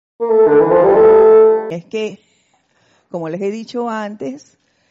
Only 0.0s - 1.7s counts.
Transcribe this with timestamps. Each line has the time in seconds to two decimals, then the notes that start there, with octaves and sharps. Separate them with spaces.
0.20 A#3
0.30 A3
0.48 D3
0.60 E3
0.71 F3
0.83 G3
0.95 A3